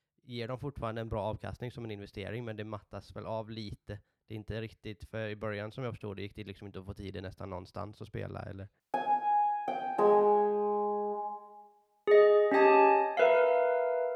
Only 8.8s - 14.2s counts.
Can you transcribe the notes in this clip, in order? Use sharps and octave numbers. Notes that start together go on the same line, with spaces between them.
G#5
G5
G#3 G#5
G#4 D#5
C#4 G4 D#5 G#5 A5
A#4 B4 E5 F5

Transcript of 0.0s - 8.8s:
ger de fortfarande en bra avkastning som en investering, men det mattas väl av lite. Det är inte riktigt, för i början som jag förstod det gick det liksom inte att få tiden nästan någonstans att spela eller?